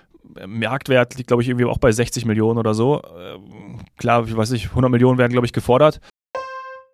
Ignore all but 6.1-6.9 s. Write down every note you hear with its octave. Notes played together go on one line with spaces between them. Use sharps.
C5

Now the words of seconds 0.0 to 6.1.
Marktwert liegt, glaube ich, irgendwie auch bei 60 Millionen oder so. Ähm, Klar, ich weiß nicht, 100 Millionen werden, glaube ich, gefordert.